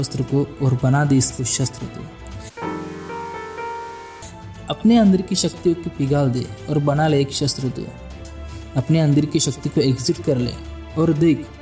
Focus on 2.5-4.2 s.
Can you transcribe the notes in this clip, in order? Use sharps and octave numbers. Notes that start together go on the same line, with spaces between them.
A#4
F2 D#3 G3 A4
A#4
A4
A#4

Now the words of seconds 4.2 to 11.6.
अपने अंदर की शक्तियों को पिघाल दे और बना ले एक शस्त्र दो। अपने अंदर की शक्ति को एग्जिट कर ले। और देख,